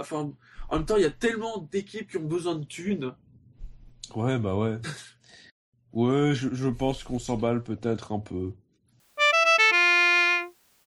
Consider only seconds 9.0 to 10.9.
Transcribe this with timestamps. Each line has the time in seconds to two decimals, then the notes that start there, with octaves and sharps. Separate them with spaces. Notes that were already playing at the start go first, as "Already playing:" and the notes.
9.19 D5
9.33 E5
9.45 E5
9.59 A4
9.72 F4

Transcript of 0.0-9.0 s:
Enfin, en même temps, il y a tellement d'équipes qui ont besoin de thunes. ouais, bah ouais. Ouais, je, je pense qu'on s'emballe peut-être un peu.